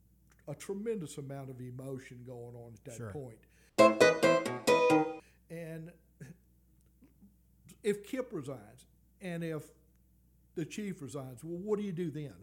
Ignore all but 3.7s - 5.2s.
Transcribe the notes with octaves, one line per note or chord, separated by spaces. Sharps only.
A2 C5 E5
E3 B4 D#5
E2 C5 E5
B2
E2 B4 D#5
D#3